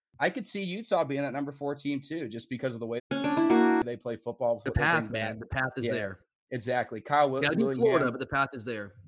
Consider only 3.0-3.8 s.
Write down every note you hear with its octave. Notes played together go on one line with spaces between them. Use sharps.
C#4
D4
E4
A#3 F#4